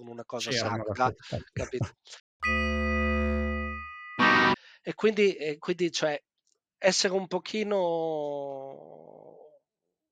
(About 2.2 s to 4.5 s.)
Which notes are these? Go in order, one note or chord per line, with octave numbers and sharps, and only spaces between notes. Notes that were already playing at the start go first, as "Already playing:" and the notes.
D2 D#6 B6 D#7
B2 G3 D#4 C#6 D6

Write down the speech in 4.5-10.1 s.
E quindi, e quindi cioè, essere un pochino